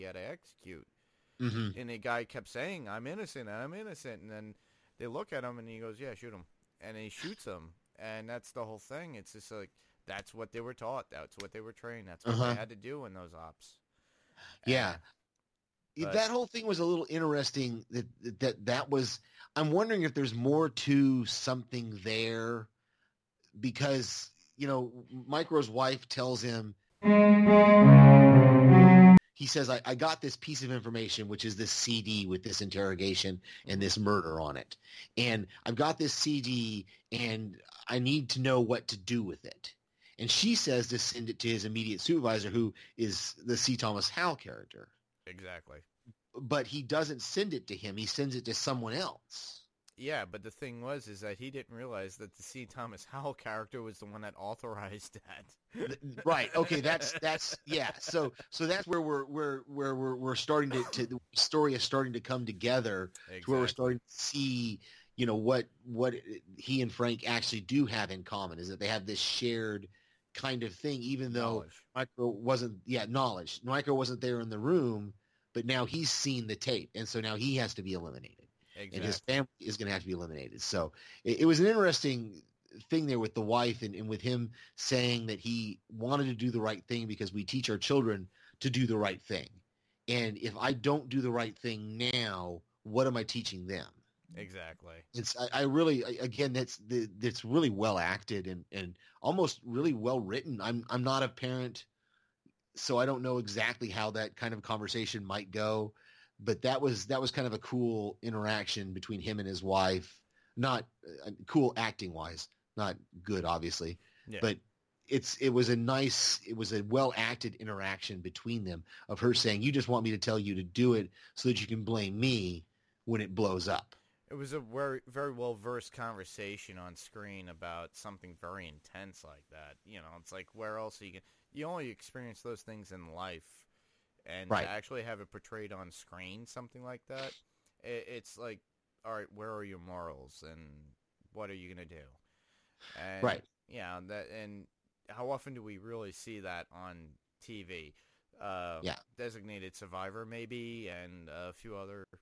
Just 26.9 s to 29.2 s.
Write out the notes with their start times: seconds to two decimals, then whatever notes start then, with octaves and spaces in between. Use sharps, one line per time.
27.05 G#3
27.47 G#3
27.82 C#3
28.32 C3
28.68 F#3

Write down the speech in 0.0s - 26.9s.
had to execute, hmm and the guy kept saying, "I'm innocent, I'm innocent," and then they look at him and he goes, "Yeah, shoot him," and he shoots him, and that's the whole thing. It's just like that's what they were taught, that's what they were trained, that's what Uh-huh. they had to do in those ops. Yeah. And- But- that whole thing was a little interesting that, that that was i'm wondering if there's more to something there because you know micro's wife tells him